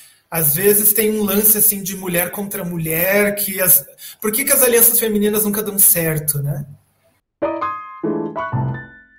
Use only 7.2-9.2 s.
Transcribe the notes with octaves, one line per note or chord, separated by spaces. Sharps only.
E4 D5 D#5 A#5 D#6
C6 D#6 G#6
E3 G#3 A3 D4 E4 F4
E5 B5 C#6 F#6
F1 C2 A5
A6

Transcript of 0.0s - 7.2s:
às vezes tem um lance assim de mulher contra mulher que as por que, que as alianças femininas nunca dão certo, né?